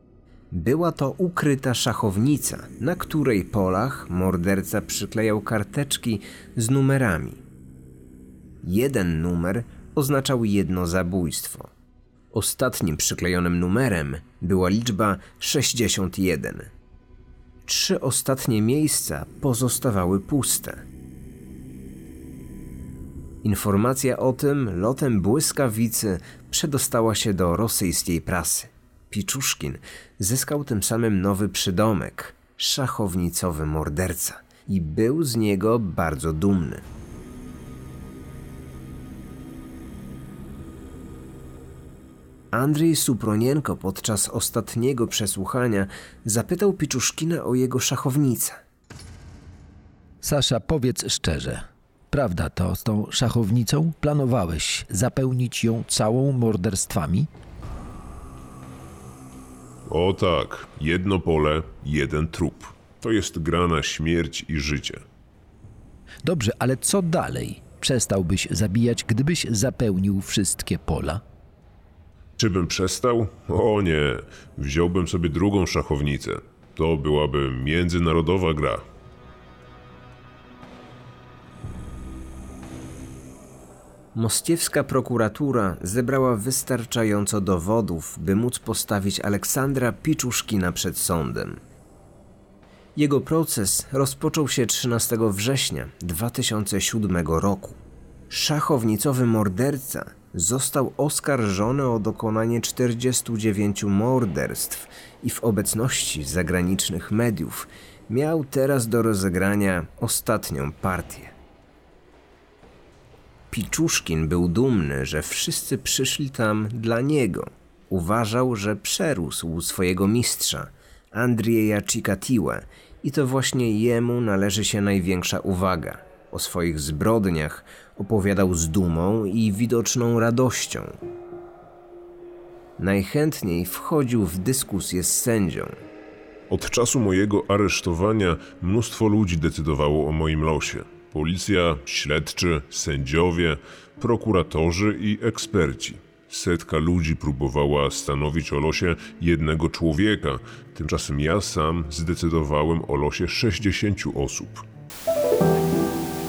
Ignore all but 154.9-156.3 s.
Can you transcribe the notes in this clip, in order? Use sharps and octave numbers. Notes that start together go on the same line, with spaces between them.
E5
D5
B4
A4
E2 G4
E3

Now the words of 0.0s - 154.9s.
Była to ukryta szachownica, na której polach morderca przyklejał karteczki z numerami. Jeden numer oznaczał jedno zabójstwo. Ostatnim przyklejonym numerem była liczba 61. Trzy ostatnie miejsca pozostawały puste. Informacja o tym lotem błyskawicy przedostała się do rosyjskiej prasy. Piczuszkin zyskał tym samym nowy przydomek szachownicowy morderca i był z niego bardzo dumny. Andrzej Supronienko podczas ostatniego przesłuchania zapytał Piczuszkina o jego szachownicę. Sasza, powiedz szczerze. Prawda to z tą szachownicą? Planowałeś zapełnić ją całą morderstwami? O tak, jedno pole, jeden trup. To jest gra na śmierć i życie. Dobrze, ale co dalej? Przestałbyś zabijać, gdybyś zapełnił wszystkie pola? Czy bym przestał? O nie, wziąłbym sobie drugą szachownicę. To byłaby międzynarodowa gra. Moskiewska prokuratura zebrała wystarczająco dowodów, by móc postawić Aleksandra Piczuszkina przed sądem. Jego proces rozpoczął się 13 września 2007 roku. Szachownicowy morderca został oskarżony o dokonanie 49 morderstw i w obecności zagranicznych mediów miał teraz do rozegrania ostatnią partię. Piczuszkin był dumny, że wszyscy przyszli tam dla niego. Uważał, że przerósł swojego mistrza, Andrieja Cikatiłę, i to właśnie jemu należy się największa uwaga. O swoich zbrodniach opowiadał z dumą i widoczną radością. Najchętniej wchodził w dyskusję z sędzią. Od czasu mojego aresztowania mnóstwo ludzi decydowało o moim losie. Policja, śledczy, sędziowie, prokuratorzy i eksperci. Setka ludzi próbowała stanowić o losie jednego człowieka, tymczasem ja sam zdecydowałem o losie 60 osób.